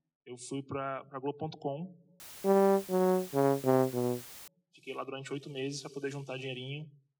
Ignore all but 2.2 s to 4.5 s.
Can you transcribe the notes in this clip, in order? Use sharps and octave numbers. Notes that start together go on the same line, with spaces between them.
G3
F#3
C#3
C3
B2